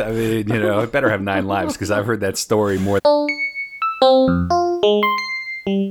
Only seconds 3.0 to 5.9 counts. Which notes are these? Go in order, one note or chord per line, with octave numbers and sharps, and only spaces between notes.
D4
C#7
E6
C4
F2
F4
G#3
C6
C7
G3